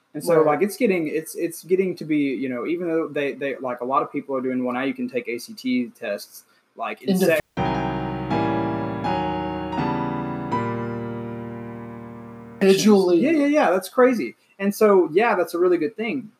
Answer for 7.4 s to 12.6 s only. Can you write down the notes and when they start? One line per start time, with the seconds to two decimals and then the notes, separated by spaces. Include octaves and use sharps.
7.57 C2 C3 D#3 F#3 G5
7.65 G#5
7.74 G5
8.30 A2 E3 G3 A#3 C#4 G#5
9.04 D#2 D#3 F#3 G#5
9.72 A#5
9.77 C#3 E3 G3 B3 A5
10.51 A#2 G3 A#3 B5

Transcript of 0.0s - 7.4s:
And so, Right. like, it's getting it's it's getting to be you know even though they they like a lot of people are doing well now you can take ACT tests like in sections.